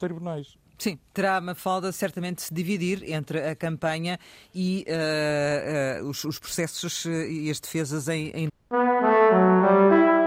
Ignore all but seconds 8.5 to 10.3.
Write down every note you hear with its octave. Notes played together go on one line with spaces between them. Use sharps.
B3
A3
F#3
G3
E4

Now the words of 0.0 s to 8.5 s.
tribunais. Sim, terá uma falda certamente se dividir entre a campanha e uh, uh, os, os, processos e as defesas em, em